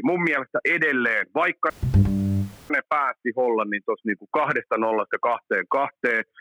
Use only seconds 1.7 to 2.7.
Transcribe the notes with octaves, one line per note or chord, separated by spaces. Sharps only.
B2
G2
G2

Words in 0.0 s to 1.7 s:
mun mielestä edelleen, vaikka